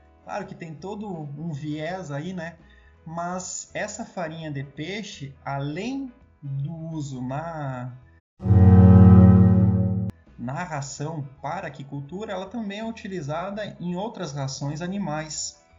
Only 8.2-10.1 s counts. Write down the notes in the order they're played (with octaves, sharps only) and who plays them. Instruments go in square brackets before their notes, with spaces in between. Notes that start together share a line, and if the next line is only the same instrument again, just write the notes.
[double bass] F#2 A2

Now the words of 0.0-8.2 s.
Claro que tem todo um viés aí, né? Mas essa farinha de peixe, além do uso na,